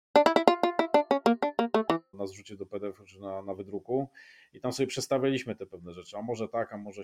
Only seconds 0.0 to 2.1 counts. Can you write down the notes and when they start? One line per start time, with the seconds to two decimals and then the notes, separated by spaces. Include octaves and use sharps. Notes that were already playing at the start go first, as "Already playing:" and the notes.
0.16 D4
0.26 E4
0.36 E4
0.47 F4
0.63 F4
0.79 E4
0.94 D4
1.11 C#4
1.26 A#3
1.42 D4
1.59 A#3
1.74 A3
1.90 E3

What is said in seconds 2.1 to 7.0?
na zrzucie do PDF czy na, na wydruku. I tam sobie przestawialiśmy te pewne rzeczy, a może tak, a może